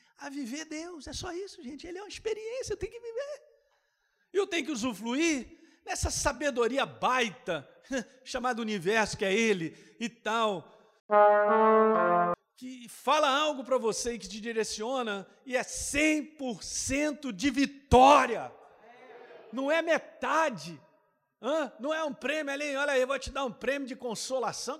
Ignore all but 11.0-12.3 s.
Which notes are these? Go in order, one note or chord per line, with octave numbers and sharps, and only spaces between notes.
G#3
A3
F3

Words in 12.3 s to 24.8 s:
que fala algo para você e que te direciona, e é 100% de vitória não é metade. Hã? Não é um prêmio ali, olha aí, eu vou te dar um prêmio de consolação.